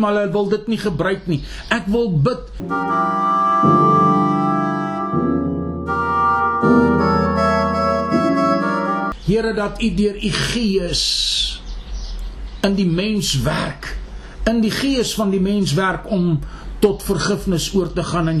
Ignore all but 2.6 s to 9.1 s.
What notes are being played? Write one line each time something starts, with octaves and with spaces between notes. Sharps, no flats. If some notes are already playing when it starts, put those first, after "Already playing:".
Already playing: G2 F3 C#4
G4 A#4
E4 G4
G2 D3 F3 A3
E2 C#3 F3 A#3 C#4
G4 A#4
E2 E3 G3 A#3 A#4 D5
A4 C#5
C#5 E5
C#5 E5
G2 F3 C#4 E4 C#5 E5
C#5 E5
A#4 D5
G4 A#4